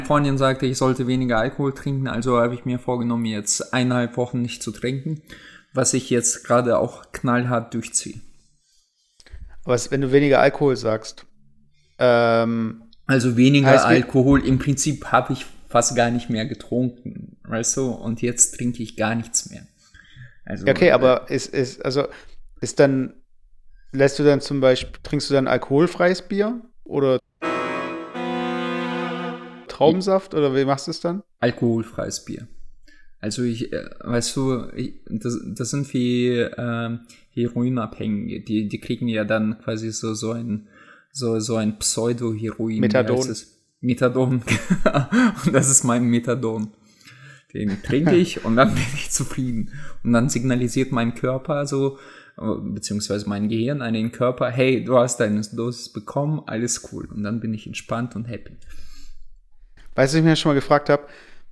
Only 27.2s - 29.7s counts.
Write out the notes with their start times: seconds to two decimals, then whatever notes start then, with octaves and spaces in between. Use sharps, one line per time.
27.42 F2 B2 E3 F#3 D#4 E4
28.15 F3 B3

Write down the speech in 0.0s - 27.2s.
Freundin sagte, ich sollte weniger Alkohol trinken, also habe ich mir vorgenommen, jetzt eineinhalb Wochen nicht zu trinken, was ich jetzt gerade auch knallhart durchziehe. Was, wenn du weniger Alkohol sagst? Ähm, Also weniger Alkohol. Im Prinzip habe ich fast gar nicht mehr getrunken, weißt du? Und jetzt trinke ich gar nichts mehr. Also, okay, äh, aber ist, ist, also, ist dann, lässt du dann zum Beispiel, trinkst du dann alkoholfreies Bier oder